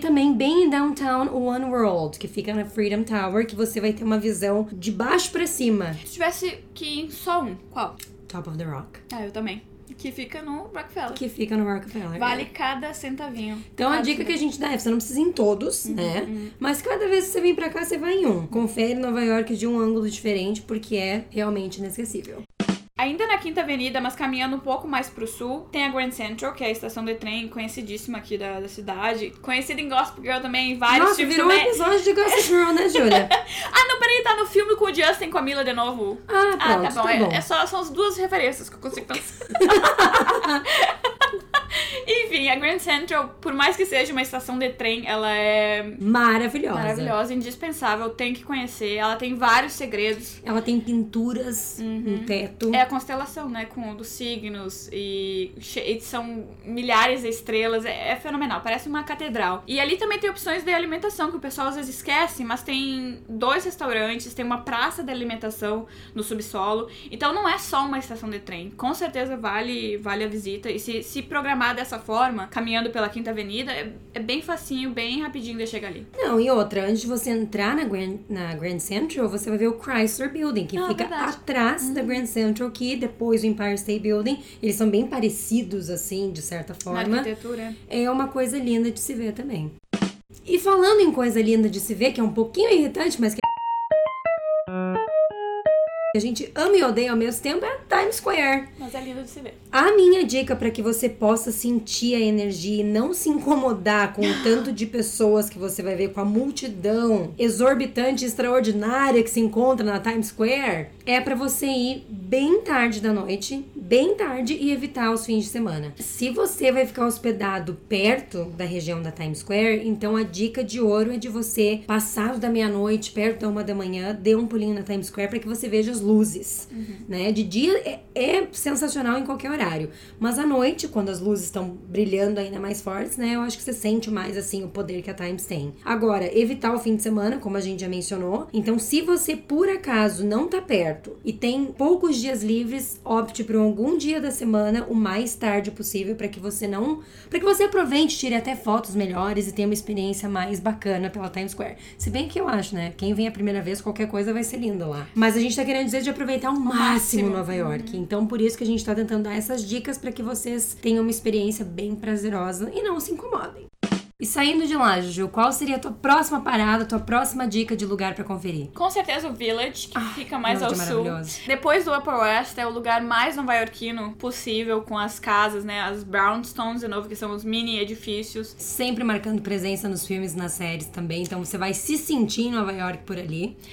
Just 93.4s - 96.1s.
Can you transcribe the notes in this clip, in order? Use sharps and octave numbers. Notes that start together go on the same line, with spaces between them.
A#5
A#5
D#5
C6
E5
D#5
F#3
A4
D#5
G#4
D#5
E5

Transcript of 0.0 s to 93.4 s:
também bem em downtown o One World, que fica na Freedom Tower, que você vai ter uma visão de baixo pra cima, Se tivesse que ir em só um, qual? Top of the Rock. Ah, eu também. Que fica no Rockefeller. que fica no Rockefeller. Vale cada centavinho. Então a Cada dica que a centavinho. gente dá é, você não precisa ir em todos, Uhum, né? Mas cada vez que você vem pra cá, você vai em um. Confere Nova York de um ângulo diferente, porque é realmente inesquecível. Ainda na Quinta Avenida, mas caminhando um pouco mais pro sul, tem a Grand Central, que é a estação de trem conhecidíssima aqui da, da cidade. Conhecida em Gossip Girl também, em vários Nossa, filmes virou um episódio de Gossip Girl, né, Júlia? Ah, não, peraí, tá no filme com o Justin com a Mila de novo. Ah, Ah, pronto, tá bom. tá é, bom. é só, são as duas referências que eu consigo pensar. Enfim, a Grand Central, por mais que seja uma estação de trem, ela é Maravilhosa. maravilhosa, indispensável, tem que conhecer. Ela tem vários segredos. Ela tem pinturas no teto. É a constelação, né? Com dos signos e, e são milhares de estrelas. É, é fenomenal, parece uma catedral. E ali também tem opções de alimentação que o pessoal às vezes esquece, mas tem dois restaurantes, tem uma praça de alimentação no subsolo. Então não é só uma estação de trem. Com certeza vale, vale a visita. E se, se programar dessa forma, caminhando pela Quinta Avenida, é, é bem facinho, bem rapidinho de chegar ali. Não, e outra, antes de você entrar na Grand, na Grand Central, você vai ver o Chrysler Building, que Ah, fica verdade. Uhum. atrás da Grand Central, que depois o Empire State Building. Eles são bem parecidos, assim, de certa Na forma. arquitetura. É uma coisa linda de se ver também. E falando em coisa linda de se ver, que é um pouquinho irritante, mas que